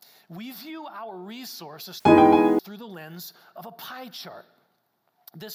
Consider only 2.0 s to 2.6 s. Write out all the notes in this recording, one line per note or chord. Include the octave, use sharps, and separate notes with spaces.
E3 G#3 B3 D#4 G#5
G5
G#5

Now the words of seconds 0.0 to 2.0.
we view our resources